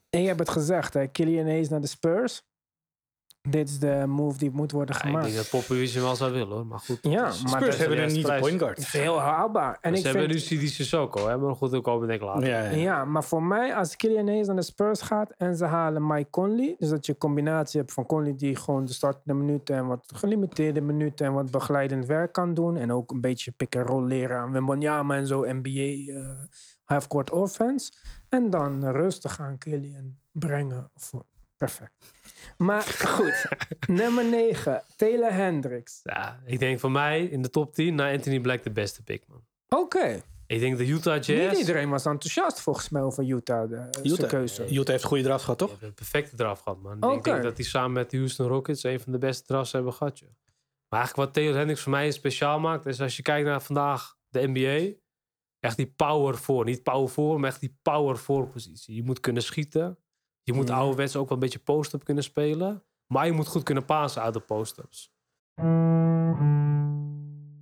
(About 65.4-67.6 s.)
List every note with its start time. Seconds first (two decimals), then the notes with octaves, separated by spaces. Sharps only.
65.60 E3
66.36 D3